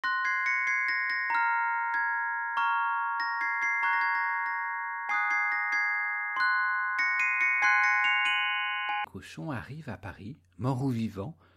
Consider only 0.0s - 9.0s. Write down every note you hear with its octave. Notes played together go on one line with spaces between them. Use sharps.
C6 F#6 A#6
G#6 C7
A#6 C#7
G#6 C7
A#6
A#6
A#5 F6
G#6
A#5 C#6 F6
A#6
G#6 C7
G#6 C7
A#5 C#6 F#6 G#6
A#6
G#6
A#6
A#6
G#5 D#6 F#6 G#6 C7
G#6 C7
A#6
G#6 C7
C6 F#6
A#6 C#7
C7 D#7
A#6 C#7
G#5 C6 F#6 G#6 C7
A#6 C#7
C#7 F7
D#7 F#7
G#5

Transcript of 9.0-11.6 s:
cochons arrivent à Paris, morts ou vivants,